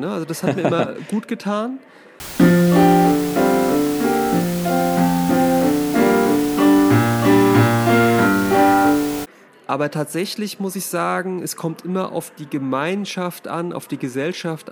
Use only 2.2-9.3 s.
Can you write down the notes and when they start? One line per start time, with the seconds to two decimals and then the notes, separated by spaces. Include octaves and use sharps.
2.39 F3
2.72 D4 G4
3.04 D3
3.36 G3 C4 F4
3.68 D3
4.00 A#3 G4
4.32 F3
4.65 C4 F4
4.97 F2
5.29 F3 C4
5.61 D3
5.94 G3 A#3 F4
6.26 D3
6.57 G3 D4
6.90 A#2
7.22 G3 D4
7.54 A#2
7.86 A#3 F4
8.19 G2
8.51 G3 D4 G4
8.82 D3